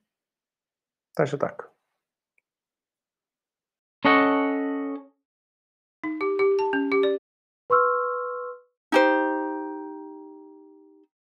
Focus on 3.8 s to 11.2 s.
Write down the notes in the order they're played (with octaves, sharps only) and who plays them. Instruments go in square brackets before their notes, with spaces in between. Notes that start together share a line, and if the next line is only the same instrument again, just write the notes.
[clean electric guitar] C#4 A4 C#5 D#5 F#5
[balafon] D#4
G4
G4
A5
C#4
G4
D5
[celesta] B4 C6 C#6 E6 F6
[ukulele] D#4 G4 C5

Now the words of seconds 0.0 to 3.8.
takže tak.